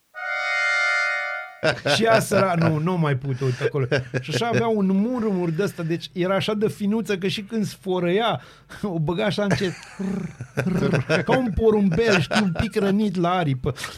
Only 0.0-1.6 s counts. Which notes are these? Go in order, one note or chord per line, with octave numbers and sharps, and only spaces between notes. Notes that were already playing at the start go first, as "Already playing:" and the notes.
D5 D#5 F5 F#5